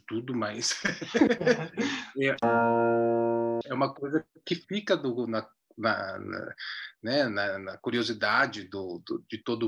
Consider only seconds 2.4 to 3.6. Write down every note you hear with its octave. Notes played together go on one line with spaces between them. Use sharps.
A#2 G#5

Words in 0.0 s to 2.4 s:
tudo, mas é,